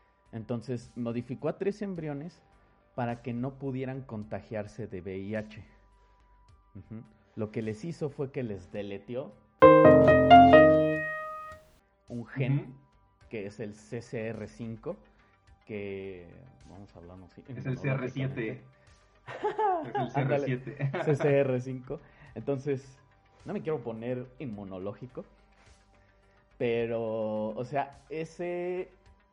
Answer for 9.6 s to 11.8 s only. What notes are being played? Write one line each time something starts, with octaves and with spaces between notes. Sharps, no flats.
D#3 C5
F1 D#5
F1 D#5
F2 F5
D#3 D#5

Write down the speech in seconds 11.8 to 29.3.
un gen que es el CCR5 que vamos a hablar así. Es el CR7. Es el CR7. CCR5. Entonces, no me quiero poner inmunológico, pero, o sea, ese,